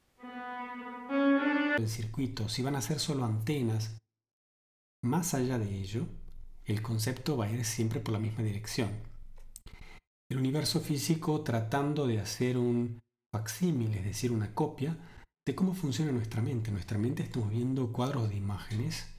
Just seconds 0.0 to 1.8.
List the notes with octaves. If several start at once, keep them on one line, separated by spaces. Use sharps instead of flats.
B3
C#4
D4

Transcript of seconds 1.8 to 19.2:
el circuito, si van a ser solo antenas. Más allá de ello, el concepto va a ir siempre por la misma dirección. El universo físico tratando de hacer un facsímil, es decir, una copia de cómo funciona nuestra mente. Nuestra mente estamos viendo cuadros de imágenes,